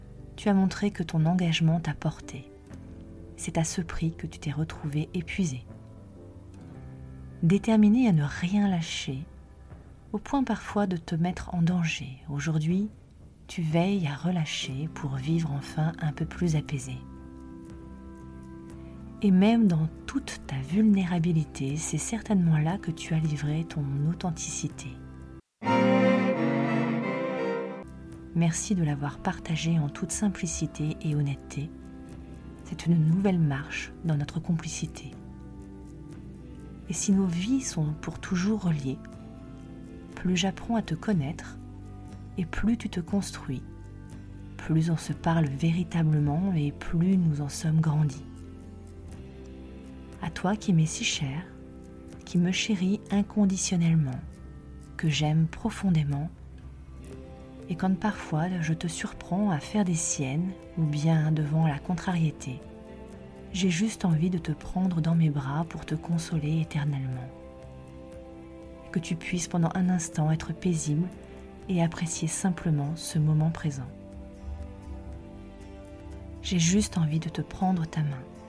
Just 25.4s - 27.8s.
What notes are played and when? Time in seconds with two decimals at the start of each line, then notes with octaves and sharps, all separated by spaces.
25.64 A#2 G3 C4 A#4
26.00 C5
26.33 C#3 E3 A#3 C#4
26.67 E5
27.02 E3 G3 C4 C5
27.37 A#4